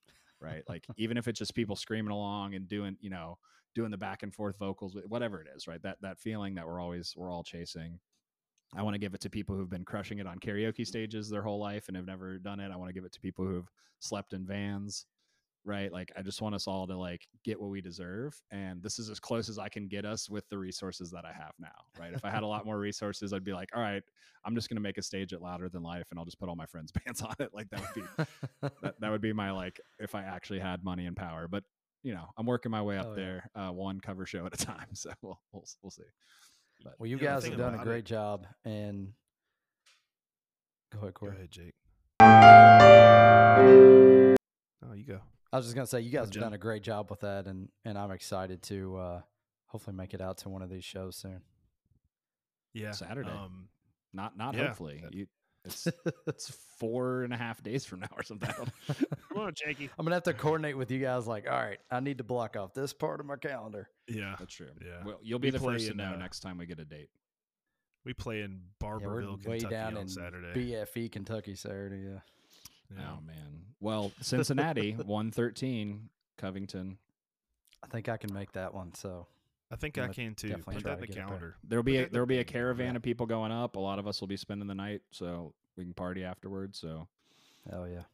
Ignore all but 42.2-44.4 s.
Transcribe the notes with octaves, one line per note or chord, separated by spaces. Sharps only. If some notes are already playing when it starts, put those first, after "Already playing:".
Already playing: A2 A3 G5
F5
D5
C3 G3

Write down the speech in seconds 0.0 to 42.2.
right? Like even if it's just people screaming along and doing, you know, doing the back and forth vocals, whatever it is, right? That that feeling that we're always we're all chasing. I want to give it to people who've been crushing it on karaoke stages their whole life and have never done it. I want to give it to people who've slept in vans, right? Like I just want us all to like get what we deserve and this is as close as I can get us with the resources that I have now, right? If I had a lot more resources, I'd be like, "All right, I'm just going to make a stage at Louder Than Life and I'll just put all my friends bands on it." Like that would be that, that would be my like if I actually had money and power. But, you know, I'm working my way up Oh, yeah. there uh, one cover show at a time, so we'll we'll, we'll see. But well, you You guys thing have done a about it- great job, and go ahead, Go ahead, Jake.